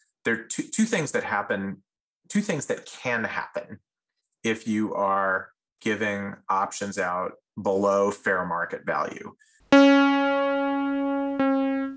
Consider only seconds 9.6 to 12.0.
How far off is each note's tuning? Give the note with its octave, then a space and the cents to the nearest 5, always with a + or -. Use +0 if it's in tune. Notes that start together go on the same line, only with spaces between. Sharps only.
C#4 +0
C#4 -45